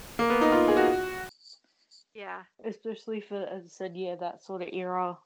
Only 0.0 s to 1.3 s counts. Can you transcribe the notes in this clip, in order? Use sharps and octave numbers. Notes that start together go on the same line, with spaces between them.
A#3
B3
D#4
F4
G#4
F#4